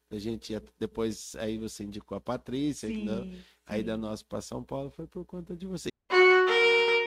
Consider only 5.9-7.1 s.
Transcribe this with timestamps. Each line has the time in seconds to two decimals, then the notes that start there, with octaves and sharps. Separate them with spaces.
6.10 F#4
6.47 A#4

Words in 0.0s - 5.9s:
A gente ia, depois aí você indicou a Patrícia, Sim, né? sim. Aí da nossa para São Paulo foi por conta de você.